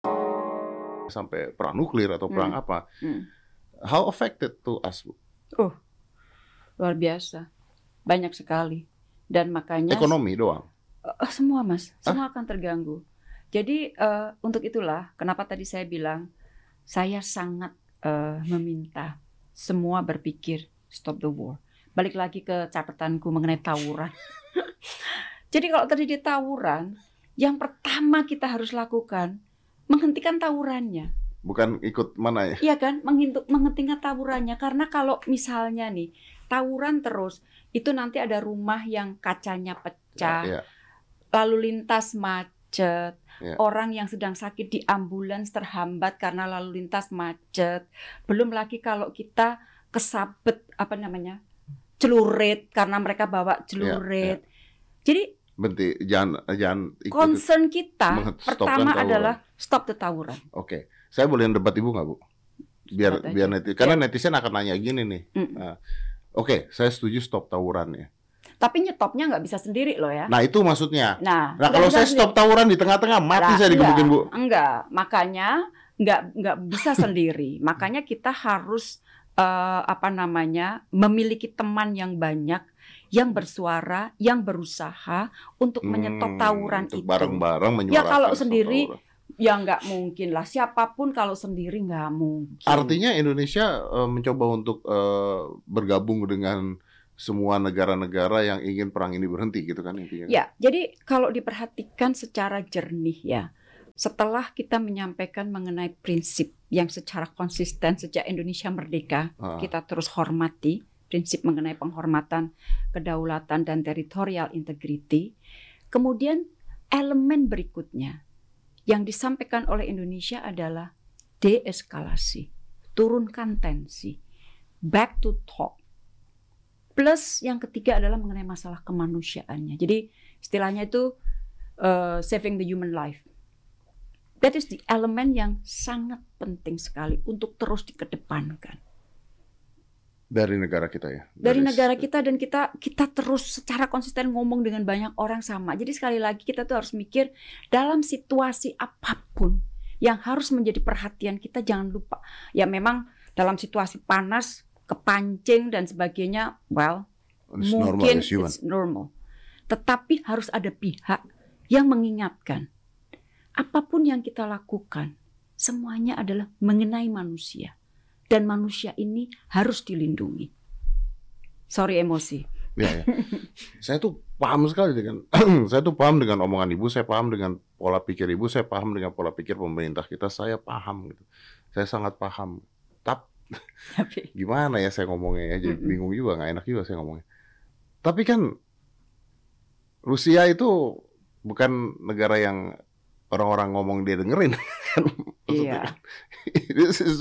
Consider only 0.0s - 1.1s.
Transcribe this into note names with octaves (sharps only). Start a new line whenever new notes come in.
D#3 F#3 G#3 A3